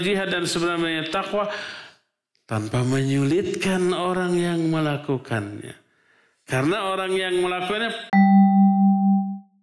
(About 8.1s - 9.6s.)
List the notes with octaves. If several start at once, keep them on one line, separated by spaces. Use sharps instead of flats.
G3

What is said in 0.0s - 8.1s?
jihad dan sebenarnya takwa tanpa menyulitkan orang yang melakukannya. Karena orang yang melakukannya